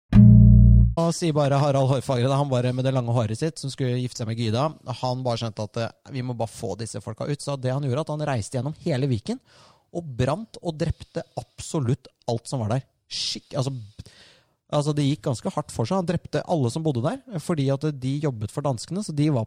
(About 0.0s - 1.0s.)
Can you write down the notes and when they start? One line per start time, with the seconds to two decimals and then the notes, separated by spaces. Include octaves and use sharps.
0.13 A#1 G#3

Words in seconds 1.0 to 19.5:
sier bare Harald Hårfagre, han bare med det lange håret sitt, som skulle gifte seg med Gyda, han bare skjønte at eh, vi må bare få disse folka ut. Så det han gjorde, at han reiste gjennom hele Viken og brant og drepte absolutt alt som var der. Skikk, altså, altså Det gikk ganske hardt for seg. Han drepte alle som bodde der, fordi at de jobbet for danskene, så de var